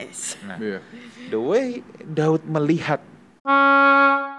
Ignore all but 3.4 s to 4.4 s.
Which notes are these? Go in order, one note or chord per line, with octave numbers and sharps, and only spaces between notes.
C#4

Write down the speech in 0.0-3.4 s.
Yes. Nah, Iya. the way Daud melihat